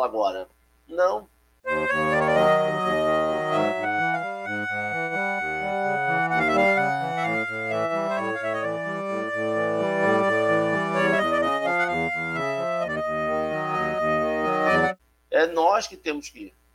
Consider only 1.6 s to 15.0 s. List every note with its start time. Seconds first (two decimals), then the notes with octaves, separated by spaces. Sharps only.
1.66 D#2 C5
1.89 D#2 C#5
2.12 D#3 D5
2.20 C#5
2.27 D5
2.35 F#3 D#5
2.59 D#2
2.82 D#2
3.05 D#3
3.28 F#3
3.52 G#2 E5
3.75 G#2
3.83 F#5
3.98 E3
4.13 F5
4.21 G3
4.44 G#2 F#5
4.68 G#2
4.91 E3
5.14 G3
5.37 D#2
5.61 G3
5.84 C#3
6.07 E3
6.30 D#2 F#5
6.39 F5
6.48 E5
6.54 G3 F5
6.77 C#3 F#5
7.00 E3
7.17 E5
7.23 A2 F5
7.47 A2
7.70 E3 E5
7.93 G3
8.10 C5
8.16 A2 C#5
8.35 F5
8.39 A2 E5
8.54 D#5
8.63 E3 D5
8.85 G3
9.09 A2
9.32 A2
9.55 E3
9.79 G3
10.02 A2
10.25 A2
10.49 E3
10.72 G3
10.95 E2 C#5
11.12 E5
11.18 E2 D#5
11.32 D5
11.42 C#3 D#5
11.64 F3 F5
11.79 F#5
11.88 E2 F5
12.11 E2
12.34 C#3 E5
12.57 F3
12.80 D#2 D#5
12.88 D5
12.96 D#5
13.04 D#2
13.27 D#3
13.50 F#3
13.73 D#2
13.97 D#2
14.20 D#3
14.44 F#3
14.66 E2 D5
14.83 F#5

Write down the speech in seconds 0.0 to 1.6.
agora. Não.